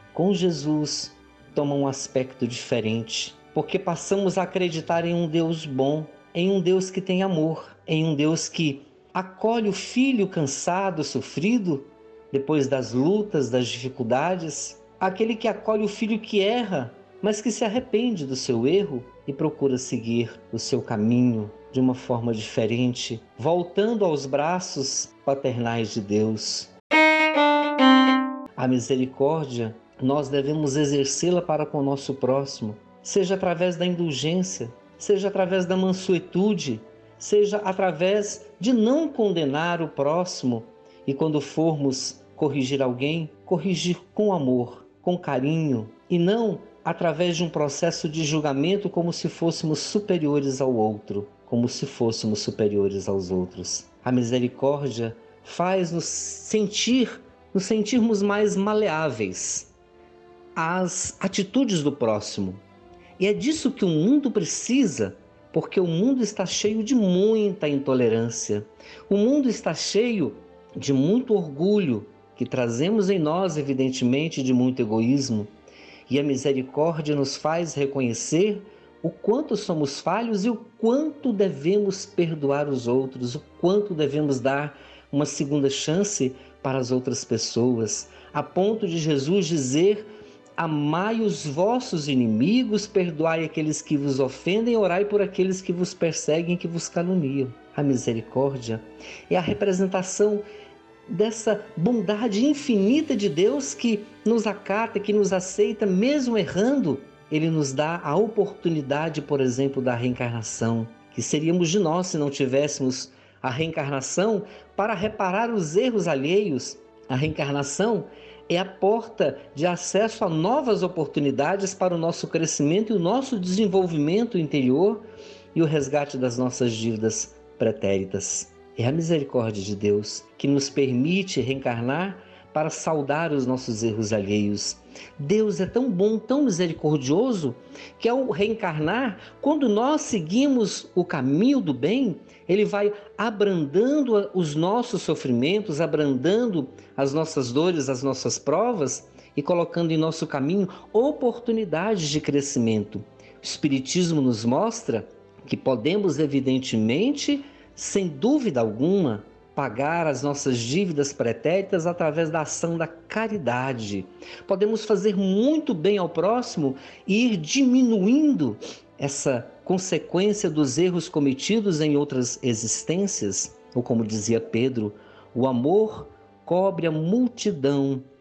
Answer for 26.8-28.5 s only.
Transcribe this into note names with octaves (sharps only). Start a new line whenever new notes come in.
D#4
D4
C4